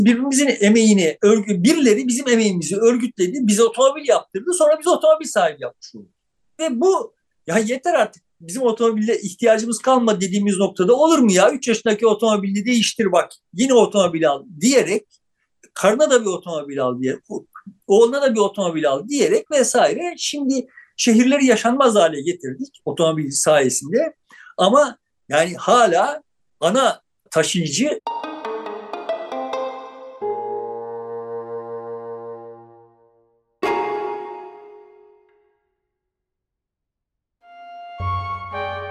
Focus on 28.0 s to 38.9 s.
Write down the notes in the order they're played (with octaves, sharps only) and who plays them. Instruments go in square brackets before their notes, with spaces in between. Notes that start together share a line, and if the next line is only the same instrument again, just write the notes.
[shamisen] A#5
D#4
A3
G#3
F4
E5
C4
C5
[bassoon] A#2 [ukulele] G#4
[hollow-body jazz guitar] F#4 G#4 F5 G#5 A#5
[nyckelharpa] F5
[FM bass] F#2 [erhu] C#6
[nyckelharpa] G#3 G5 [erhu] D5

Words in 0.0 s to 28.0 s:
birbirimizin emeğini, örgü, birileri bizim emeğimizi örgütledi, bize otomobil yaptırdı, sonra biz otomobil sahibi yapmış olduk. Ve bu ya yeter artık bizim otomobille ihtiyacımız kalmadı dediğimiz noktada olur mu ya? 3 yaşındaki otomobili değiştir bak yine otomobil al diyerek karına da bir otomobil al diye oğluna da bir otomobil al diyerek vesaire şimdi şehirleri yaşanmaz hale getirdik otomobil sayesinde ama yani hala ana taşıyıcı,